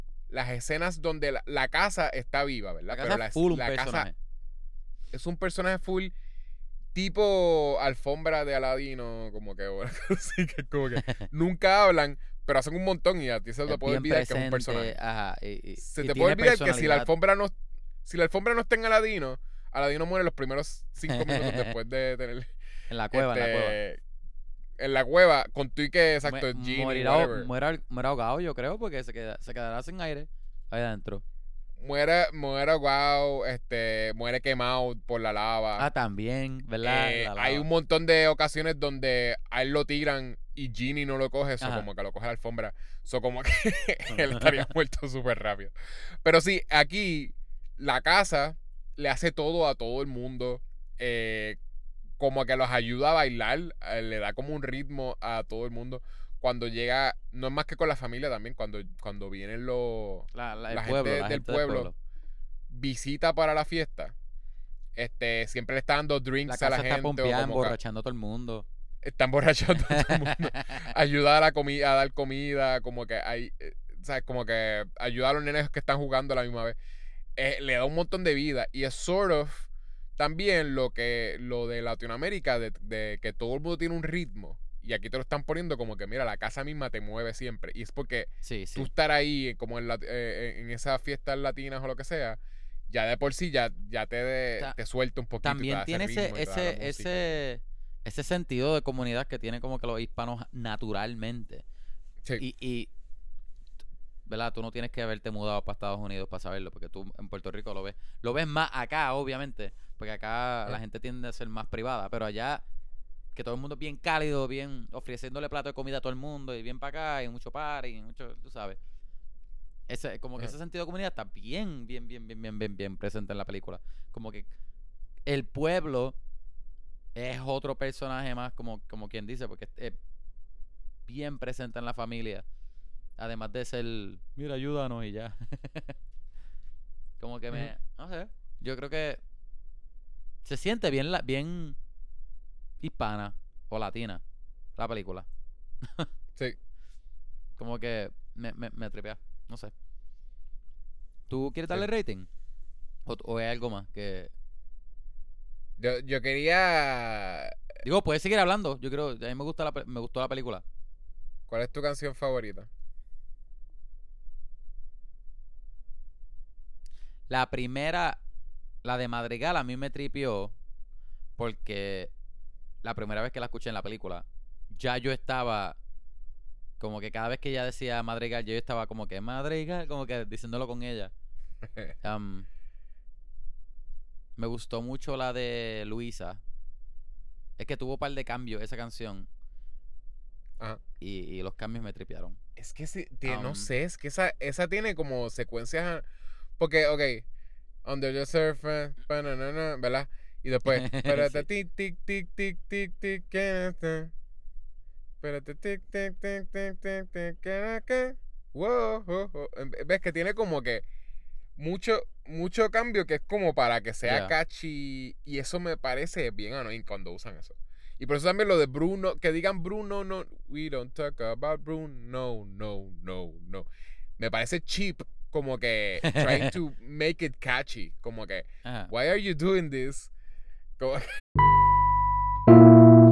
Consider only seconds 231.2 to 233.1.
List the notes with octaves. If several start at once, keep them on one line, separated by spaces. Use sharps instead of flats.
G1 B5
A#2 A#3 E4 F4 E5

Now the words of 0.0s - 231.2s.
Las escenas donde la, la casa está viva, ¿verdad? La Pero casa la, es full un la casa personaje. es un personaje full tipo alfombra de Aladino, como que, bueno, así que como que nunca hablan, pero hacen un montón y a ti se te puede olvidar que es un personaje. Ajá, y- y- Se y te puede olvidar que si la alfombra no si la alfombra no está en Aladino, Aladino muere los primeros cinco minutos después de tener En la cueva, en la cueva. este, en la cueva con tu y que exacto Mu- Genie, morirá, whatever. muera, muera ahogado, yo creo, porque se, queda, se quedará sin aire ahí adentro. muere muere wow, este muere quemado por la lava. Ah, también, ¿verdad? Eh, hay un montón de ocasiones donde a él lo tiran y Ginny no lo coge, eso como que lo coge la alfombra. Eso como que él estaría muerto súper rápido. Pero sí, aquí la casa le hace todo a todo el mundo. eh, como que los ayuda a bailar, eh, le da como un ritmo a todo el mundo. Cuando llega, no es más que con la familia también, cuando, cuando vienen los, La, pueblo, gente la del gente pueblo, visita para la fiesta. Este, siempre le está dando drinks a la está gente. que emborrachando a todo el mundo. está emborrachando a todo el mundo. Ayuda a la comida, a dar comida, como que hay, eh, ¿sabes? Como que ayuda a los nenes que están jugando a la misma vez. Eh, le da un montón de vida. Y es sort of también lo que, lo de Latinoamérica, de, de que todo el mundo tiene un ritmo. Y aquí te lo están poniendo como que, mira, la casa misma te mueve siempre. Y es porque Sí, tú sí. estar ahí, como en, la- eh, en esas fiestas latinas o lo que sea, ya de por sí ya, ya te, de- te suelta un poquito. También tiene ese, ese, ese, ese sentido de comunidad que tiene como que los hispanos naturalmente. Sí. Y, y, ¿verdad? Tú no tienes que haberte mudado para Estados Unidos para saberlo, porque tú en Puerto Rico lo ves. Lo ves más acá, obviamente, porque acá la Eh. gente tiende a ser más privada, pero allá que todo el mundo es bien cálido, bien ofreciéndole plato de comida a todo el mundo y bien para acá y mucho party, y mucho, tú sabes. Ese, como que Ajá. ese sentido de comunidad está bien, bien, bien, bien, bien, bien, bien presente en la película. Como que el pueblo es otro personaje más, como, como quien dice, porque es bien presente en la familia. Además de ser, mira, ayúdanos y ya. como que me, no sé, yo creo que se siente bien, la, bien hispana o latina la película. Sí. Como que me, me, me tripea, no sé. ¿Tú quieres darle Sí. rating? ¿O, o hay algo más que... Yo, yo quería. Digo, puedes seguir hablando. Yo creo, a mí me, gusta la, me gustó la película. ¿Cuál es tu canción favorita? La primera, la de Madrigal, a mí me tripió porque la primera vez que la escuché en la película, ya yo estaba como que cada vez que ella decía Madrigal, yo estaba como que Madrigal, como que diciéndolo con ella. Um, me gustó mucho la de Luisa. Es que tuvo un par de cambios esa canción Ajá. y, y los cambios me tripearon. Es que tie- no sé, es que esa, esa tiene como secuencias. Porque, ok, Under the Surface, ¿verdad? Y después, espérate, tic, tic, tic, tic, tic, tic, que. Espérate, tic, tic, tic, tic, tic, tic, que. Wow, oh, oh. Ves que tiene como que mucho, mucho cambio que es como para que sea Yeah. catchy. Y eso me parece bien annoying cuando usan eso. Y por eso también lo de Bruno, que digan Bruno, no, we don't talk about Bruno, no, no, no, no. Me parece cheap, como que trying to make it catchy, como que, Ajá. why are you doing this? Como